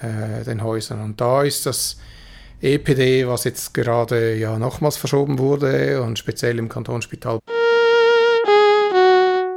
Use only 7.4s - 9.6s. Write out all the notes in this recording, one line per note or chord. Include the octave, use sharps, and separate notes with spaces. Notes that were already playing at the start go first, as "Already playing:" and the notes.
A#4
G#4
F#4